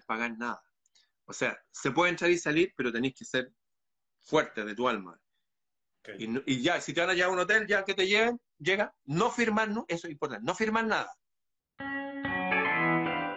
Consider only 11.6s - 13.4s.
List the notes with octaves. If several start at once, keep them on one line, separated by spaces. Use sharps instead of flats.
C#4
F#3 C#4
A4 C#5 D5 G#5 A5
E3 G#3 B3 E5 C6
D4 G4 B4 C5 F5